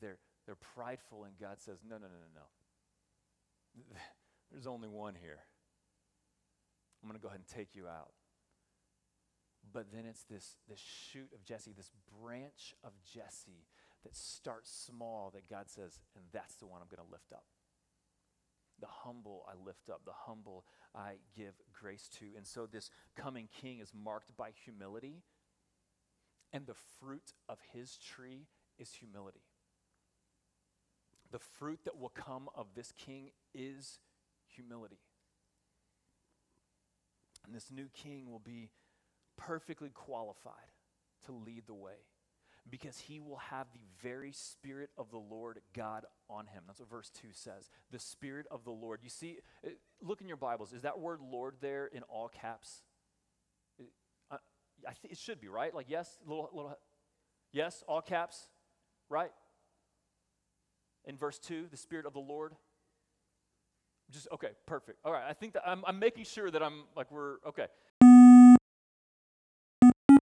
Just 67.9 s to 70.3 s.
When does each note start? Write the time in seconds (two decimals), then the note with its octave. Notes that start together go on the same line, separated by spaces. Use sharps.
68.02 B3
69.82 B3
70.09 C#4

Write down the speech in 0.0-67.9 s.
They're, they're prideful, and God says, No, no, no, no, no. There's only one here. I'm going to go ahead and take you out. But then it's this, this shoot of Jesse, this branch of Jesse that starts small that God says, and that's the one I'm going to lift up. The humble I lift up, the humble I give grace to. And so this coming king is marked by humility, and the fruit of his tree is humility. The fruit that will come of this king is humility. And this new king will be perfectly qualified to lead the way because he will have the very Spirit of the Lord God on him. That's what verse 2 says. The Spirit of the Lord. You see, look in your Bibles. Is that word Lord there in all caps? Uh, I think it should be, right? Like, yes, little, little, yes, all caps, right? In verse 2, the Spirit of the Lord. Just, okay, perfect. All right, I think that I'm, I'm making sure that I'm, like, we're, okay.